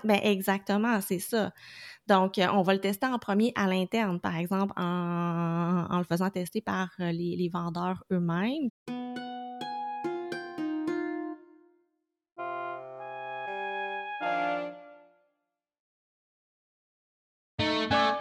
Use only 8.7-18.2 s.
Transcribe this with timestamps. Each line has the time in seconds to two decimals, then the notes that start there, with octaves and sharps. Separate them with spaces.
8.88 B3
9.16 F#5
9.61 G#5
10.04 F4
10.32 G5
10.58 D#4
10.87 F4
12.38 C3 F4
13.00 G#5
13.47 G3
14.21 D#3 F3 D4 F5
17.59 A3 D#4
17.91 A3 C#4 D5 G#5 D6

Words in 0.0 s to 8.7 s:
Ben exactement, c'est ça. Donc, euh, on va le tester en premier à l'interne, par exemple, en, le faisant tester par euh, les, vendeurs eux-mêmes.